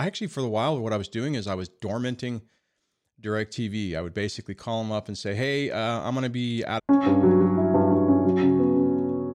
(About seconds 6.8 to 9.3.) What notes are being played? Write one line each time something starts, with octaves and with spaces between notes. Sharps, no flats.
C#4
G2
F#3
F#3
E4
G2
G2
C#4
F#3
C#3
B3
C#3